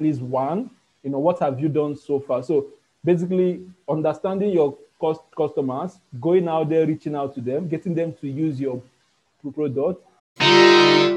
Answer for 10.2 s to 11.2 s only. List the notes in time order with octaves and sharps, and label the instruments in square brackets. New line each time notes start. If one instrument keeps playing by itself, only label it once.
[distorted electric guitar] D3 [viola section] G3 E5 [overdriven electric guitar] D#4 [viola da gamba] F4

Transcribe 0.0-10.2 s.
least one? You know, what have you done so far? So basically, understanding your cost customers, going out there, reaching out to them, getting them to use your product